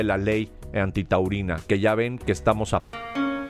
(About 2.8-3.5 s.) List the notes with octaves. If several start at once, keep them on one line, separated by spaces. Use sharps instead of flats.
A#3
C#4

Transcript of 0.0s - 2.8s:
la ley antitaurina, que ya ven que estamos a